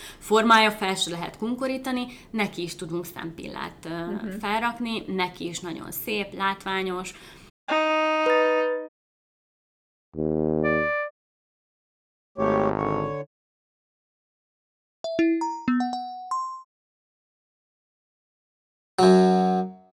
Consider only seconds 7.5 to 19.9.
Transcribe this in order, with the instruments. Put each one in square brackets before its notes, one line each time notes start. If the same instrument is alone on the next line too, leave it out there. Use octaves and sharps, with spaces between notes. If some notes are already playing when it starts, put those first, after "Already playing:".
[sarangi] D#4
[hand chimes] B4 A6
[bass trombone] D#2
[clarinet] D5
[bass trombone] G#1 [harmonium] A3 G4 C#5
[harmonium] D3 C#5
[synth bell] E5
E4
A#5
B3
F#5
F#5
C6
[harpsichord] F#2 F#3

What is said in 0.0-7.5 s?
formája, fel se lehet kunkorítani, neki is tudunk szempillát ö, Mhm. felrakni, neki is nagyon szép, látványos,